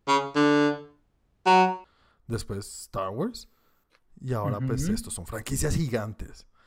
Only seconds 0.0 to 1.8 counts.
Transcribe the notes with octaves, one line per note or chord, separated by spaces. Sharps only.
C#3
D3
F#3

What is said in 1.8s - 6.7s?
después Star Wars, y ahora pues estos son franquicias gigantes.